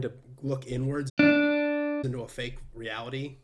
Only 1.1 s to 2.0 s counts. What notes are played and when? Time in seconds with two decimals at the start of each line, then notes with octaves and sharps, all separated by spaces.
1.19 D4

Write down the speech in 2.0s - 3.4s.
into a fake reality,